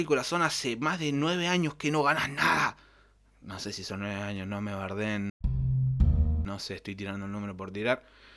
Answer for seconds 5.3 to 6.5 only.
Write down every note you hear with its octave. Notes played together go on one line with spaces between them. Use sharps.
C3
D#2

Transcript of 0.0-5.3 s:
el corazón hace más de nueve años que no ganas nada. No sé si son nueve años, no me barden,